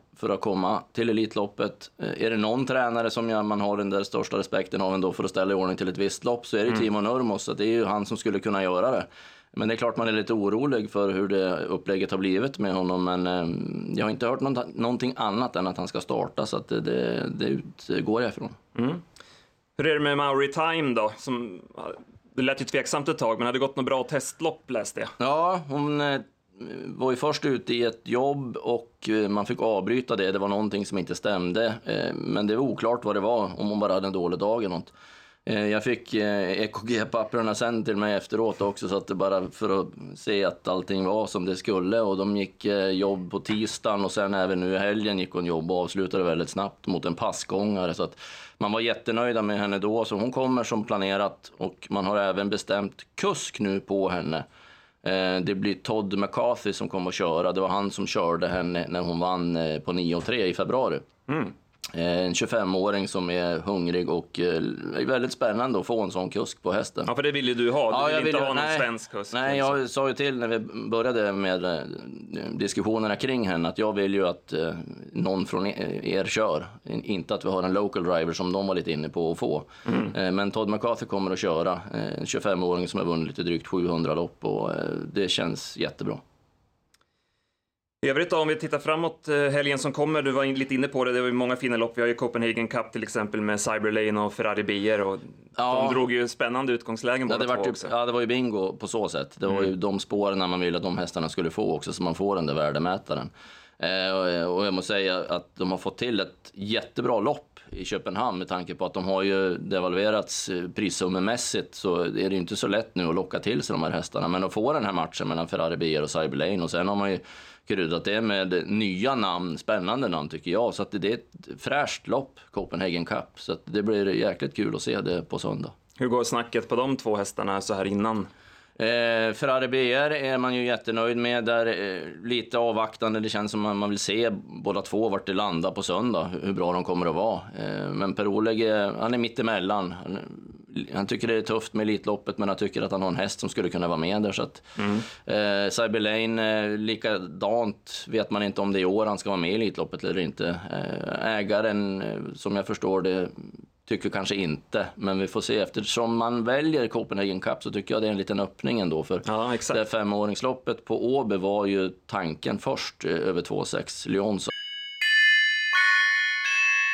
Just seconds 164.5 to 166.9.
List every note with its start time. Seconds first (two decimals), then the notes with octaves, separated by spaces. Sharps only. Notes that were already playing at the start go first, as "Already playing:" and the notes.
Already playing: G#6 C#7 F#7
165.01 A6 C7 D#7 F#7
165.73 C#6 F#6 A#6 C#7
166.45 G#6 C7 E7 G7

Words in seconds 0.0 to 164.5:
för att komma till Elitloppet. Eh, är det någon tränare som man har den där största respekten av ändå för att ställa i ordning till ett visst lopp så är det mm. Timo Nurmos, så det är ju han som skulle kunna göra det. Men det är klart man är lite orolig för hur det upplägget har blivit med honom. Men eh, jag har inte hört någonting annat än att han ska starta så att det, det, det utgår jag ifrån. Mm. Hur är det med Mauri Time då? Som, det lät ju tveksamt ett tag, men hade gått något bra testlopp läste jag. Ja, hon eh, var ju först ute i ett jobb och eh, man fick avbryta det. Det var någonting som inte stämde. Eh, men det var oklart vad det var, om hon bara hade en dålig dag eller något. Eh, jag fick eh, EKG-papperna sen till mig efteråt också så att det bara för att se att allting var som det skulle och de gick eh, jobb på tisdagen och sen även nu i helgen gick hon jobb och avslutade väldigt snabbt mot en passgångare så att man var jättenöjda med henne då så hon kommer som planerat och man har även bestämt kusk nu på henne. Det blir Todd McCarthy som kommer att köra. Det var han som körde henne när hon vann på 9,3 i februari. Mm. Eh, en 25-åring som är hungrig och eh, väldigt spännande att få en sån kusk på hästen. Ja, för det vill ju du ha. Du ja, vill inte vill, ha någon nej, svensk kusk. Nej, jag sa ju till när vi började med eh, diskussionerna kring henne att jag vill ju att någon från e-, er kör. Inte att vi har en local driver som de var lite inne på att få. Mm. Men Todd McCarthy kommer att köra. En 25-åring som har vunnit lite drygt 700 lopp och det känns jättebra. I övrigt då, om vi tittar framåt eh, helgen som kommer, du var lite inne på det, det var ju många fina lopp. Vi har ju Copenhagen Cup till exempel med Cyberlane och Ferrari Bier och ja. de drog ju spännande utgångslägen ja, det var också. Ja, det var ju bingo på så sätt. Det var mm. ju de spåren man ville att de hästarna skulle få också, så man får den där värdemätaren. Eh, och jag måste säga att de har fått till ett jättebra lopp i Köpenhamn med tanke på att de har ju devalverats eh, prissummemässigt så är det ju inte så lätt nu att locka till sig de här hästarna. Men att få den här matchen mellan Ferrari Bier och Cyberlane och sen har man ju kryddat det med nya namn, spännande namn tycker jag. Så att det är ett fräscht lopp, Copenhagen Cup. Så att det blir jäkligt kul att se det på söndag. Hur går snacket på de två hästarna så här innan? Eh, Ferrari BR är man ju jättenöjd med. Där eh, lite avvaktande. Det känns som att man vill se båda två vart det landar på söndag. Hur bra de kommer att vara. Eh, men Per-Oleg, han är mittemellan. Han, han tycker det är tufft med Elitloppet men han tycker att han har en häst som skulle kunna vara med där. Så att, mm. eh, Cyber Lane, eh, likadant vet man inte om det är i år han ska vara med i Elitloppet eller inte. Eh, ägaren, eh, som jag förstår det, tycker kanske inte, men vi får se. Eftersom man väljer Copenhagen Cup så tycker jag det är en liten öppning ändå. För ja, det femåringsloppet på Åby var ju tanken först eh, över 2,6 Lyon så